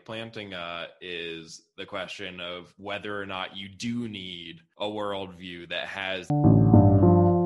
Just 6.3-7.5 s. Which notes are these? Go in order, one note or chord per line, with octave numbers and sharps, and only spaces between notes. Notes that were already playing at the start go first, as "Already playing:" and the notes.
Already playing: D3
A1
G2
F3